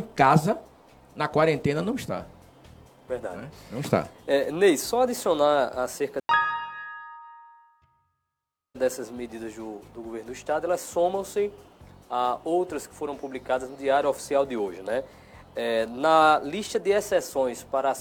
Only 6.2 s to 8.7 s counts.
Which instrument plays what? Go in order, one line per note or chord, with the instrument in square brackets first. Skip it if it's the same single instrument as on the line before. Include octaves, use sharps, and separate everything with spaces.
[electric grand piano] A#5 D#6 G#6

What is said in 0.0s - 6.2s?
casa na quarentena não está. Verdade. Né? Não está. É, Ney, só adicionar acerca